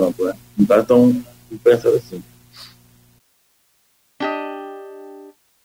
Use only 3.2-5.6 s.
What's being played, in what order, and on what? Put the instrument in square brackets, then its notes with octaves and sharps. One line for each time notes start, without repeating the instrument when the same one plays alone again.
[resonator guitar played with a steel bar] D4 G4 D#5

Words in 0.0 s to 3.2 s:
amplo, né? Não está tão pensado assim.